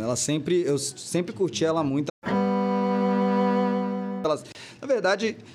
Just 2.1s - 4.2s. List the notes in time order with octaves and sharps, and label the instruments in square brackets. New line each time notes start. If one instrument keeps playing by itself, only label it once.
[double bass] G3 B3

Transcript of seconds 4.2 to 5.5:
Ela, na verdade,